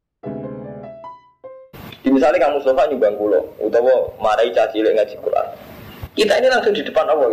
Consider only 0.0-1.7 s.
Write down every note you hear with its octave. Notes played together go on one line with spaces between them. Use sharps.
D2 C3 G#3 B3 E5
C5
D5
E5
B5
C5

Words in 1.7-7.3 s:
Di misalnya kamu sofa nyumbang kulo, utawa marai caci ngaji Quran. Kita ini langsung di depan Allah.